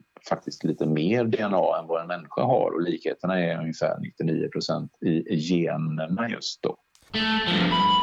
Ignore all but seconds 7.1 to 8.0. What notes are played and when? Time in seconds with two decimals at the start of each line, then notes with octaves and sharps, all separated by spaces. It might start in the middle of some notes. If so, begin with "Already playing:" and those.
7.15 A3
7.48 G2 F3
7.72 B5